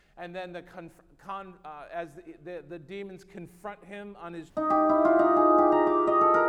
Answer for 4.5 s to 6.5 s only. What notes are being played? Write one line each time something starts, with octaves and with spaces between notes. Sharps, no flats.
D#4
G4
E4
F4
D#4
G#4
G4
A#5
D6
D#5
A4
A#4